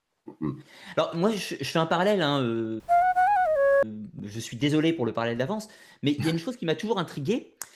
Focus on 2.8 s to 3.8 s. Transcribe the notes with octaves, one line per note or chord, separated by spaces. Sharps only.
F5
F#5
F#5
G#5
F#5
D#5
C#5